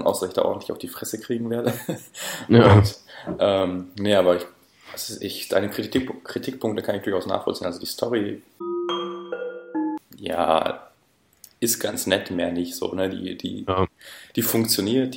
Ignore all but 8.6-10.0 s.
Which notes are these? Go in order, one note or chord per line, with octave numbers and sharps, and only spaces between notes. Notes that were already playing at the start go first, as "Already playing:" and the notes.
Already playing: F4 D#6
B4 D6
B4
D#4